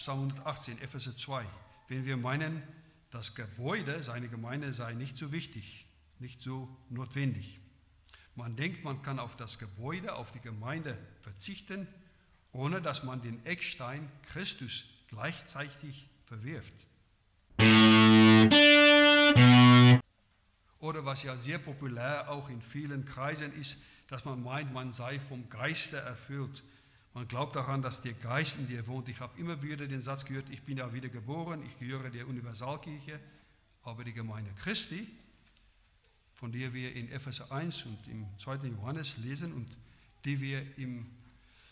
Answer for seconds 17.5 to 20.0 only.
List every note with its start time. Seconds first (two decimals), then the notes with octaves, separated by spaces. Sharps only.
17.60 A2
18.51 D4
19.36 B2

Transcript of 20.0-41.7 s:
Oder was ja sehr populär auch in vielen Kreisen ist, dass man meint, man sei vom Geiste erfüllt. Man glaubt daran, dass der Geist in dir wohnt. Ich habe immer wieder den Satz gehört, ich bin ja wieder geboren, ich gehöre der Universalkirche, aber die Gemeinde Christi, von der wir in Epheser 1 und im 2. Johannes lesen und die wir im